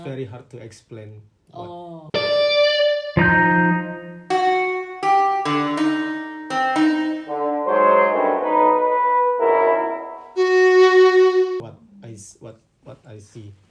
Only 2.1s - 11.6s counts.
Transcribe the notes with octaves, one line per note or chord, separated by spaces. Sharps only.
D5
F3 D#4 A#5 G6
F#4
G4
D3
D#4
C4
D#4
D3
G#2 F#3 G#3 C5
F#2 C#3 G3 A3 B3 D4
B1 D#4 B4
B4
G#1 C#2 B2 E4 A#4
F#4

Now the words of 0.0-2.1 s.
very hard to explain what Oh.